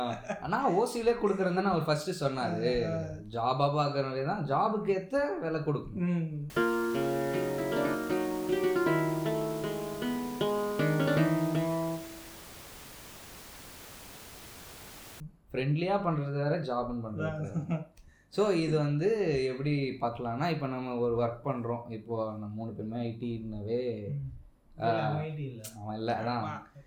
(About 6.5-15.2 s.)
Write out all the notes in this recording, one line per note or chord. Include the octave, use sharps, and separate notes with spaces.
A#3 F4
C#3
F#3 D#4
E4
A#3 D4
D#4
F#3 D#4
F#3 G4
F#4
F4
D#3 E4
A3
G#3
B3
G#3
D#3 D4
C#4
D4
E3 D#4
E3